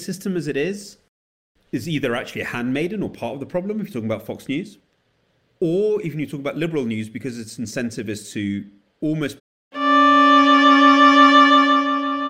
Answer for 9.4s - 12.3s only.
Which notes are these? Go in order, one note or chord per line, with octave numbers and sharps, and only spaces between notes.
C#4 D5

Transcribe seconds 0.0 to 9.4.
system as it is is either actually a handmaiden or part of the problem if you're talking about Fox News, or even you talk about liberal news because its incentive is to almost